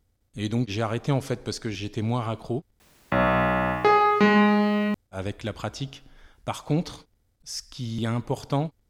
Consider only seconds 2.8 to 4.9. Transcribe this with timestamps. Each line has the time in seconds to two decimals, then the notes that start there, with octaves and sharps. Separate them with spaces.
3.12 B1
3.85 G#4
4.21 G#3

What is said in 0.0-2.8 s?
Et donc j'ai arrêté en fait parce que j'étais moins raccro